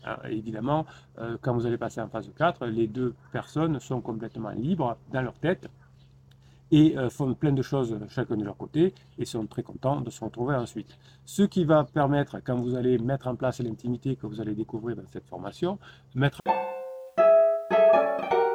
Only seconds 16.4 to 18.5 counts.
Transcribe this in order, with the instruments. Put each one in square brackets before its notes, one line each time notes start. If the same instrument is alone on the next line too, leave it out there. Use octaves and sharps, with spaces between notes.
[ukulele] C5 F#5 A5
G#4 E5
G#4 A4 E5
C#4 A4 D5 G#5
D#5 G5
F#4 G4 A#4 F#5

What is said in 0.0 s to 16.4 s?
Hein. évidemment, euh, quand vous allez passer en phase 4, les deux personnes sont complètement libres dans leur tête et euh, font plein de choses chacun de leur côté et sont très contents de se retrouver ensuite. Ce qui va permettre, quand vous allez mettre en place l'intimité que vous allez découvrir dans cette formation, mettre